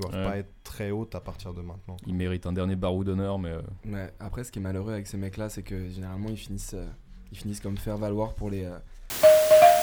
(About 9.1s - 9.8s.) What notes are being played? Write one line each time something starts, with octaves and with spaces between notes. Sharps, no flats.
D#5
D#5
F5